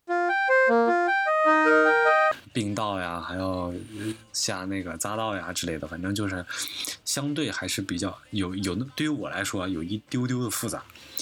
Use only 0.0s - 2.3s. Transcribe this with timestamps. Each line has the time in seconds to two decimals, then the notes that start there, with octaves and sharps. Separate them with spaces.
0.09 F4
0.29 G5
0.49 C5
0.69 A#3
0.87 F4
1.07 G5
1.27 D#5
1.46 D#4
1.66 A#4
1.85 G5
2.05 D#5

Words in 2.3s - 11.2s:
并道呀，还要下那个匝道呀之类的，反正就是相对还是比较有有。对于我来说，有一丢丢的复杂。